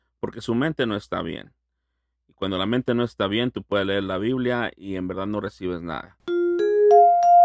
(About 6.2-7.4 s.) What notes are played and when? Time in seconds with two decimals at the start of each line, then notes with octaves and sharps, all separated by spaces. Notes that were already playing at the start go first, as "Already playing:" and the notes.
6.28 F4
6.59 G#4
6.91 F5
7.23 F5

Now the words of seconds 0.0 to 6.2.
porque su mente no está bien. Y cuando la mente no está bien, tú puedes leer la Biblia y en verdad no recibes nada.